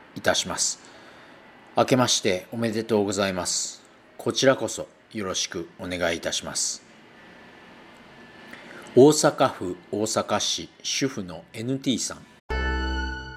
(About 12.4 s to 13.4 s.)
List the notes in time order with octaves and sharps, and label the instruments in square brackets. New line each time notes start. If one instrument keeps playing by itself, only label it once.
[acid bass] C2 [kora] A4 [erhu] F#6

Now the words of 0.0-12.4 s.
いたします。明けましておめでとうございます。こちらこそよろしくお願いいたします。大阪府大阪市主婦の NT さん。